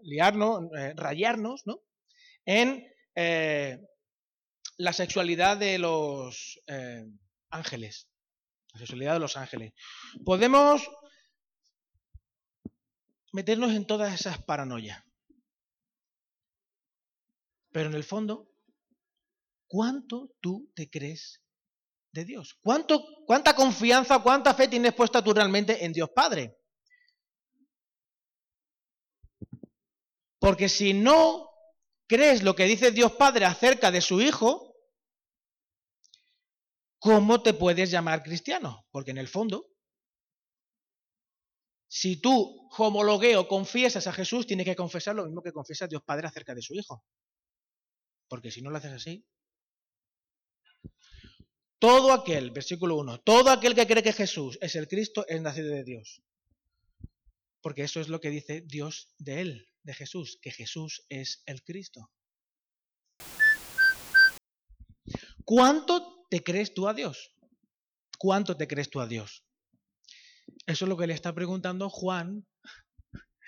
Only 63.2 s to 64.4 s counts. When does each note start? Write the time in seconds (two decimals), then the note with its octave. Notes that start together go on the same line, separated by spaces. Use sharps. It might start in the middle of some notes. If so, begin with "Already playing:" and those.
63.40 A6
63.78 G6
64.15 G6